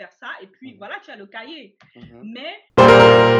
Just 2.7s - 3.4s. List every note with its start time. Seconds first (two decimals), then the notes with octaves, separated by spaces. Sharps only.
2.77 A#2 G3 A#3 C5
2.88 A#4
3.00 A#4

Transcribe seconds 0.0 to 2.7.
faire ça. Et puis mm-hmm. voilà, tu as le cahier. Mm-hmm. Mais